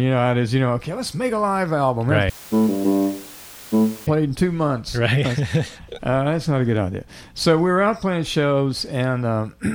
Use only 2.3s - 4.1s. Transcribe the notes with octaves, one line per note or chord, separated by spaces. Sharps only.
A2
G2
G2
A2